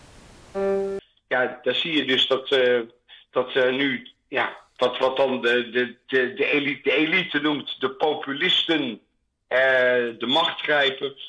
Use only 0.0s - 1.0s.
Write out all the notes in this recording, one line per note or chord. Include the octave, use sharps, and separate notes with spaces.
G3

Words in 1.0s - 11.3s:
ja, daar zie je dus dat, uh, dat nu, ja, wat, wat dan de, de, de, de, elite, de elite noemt, de populisten de macht grijpen.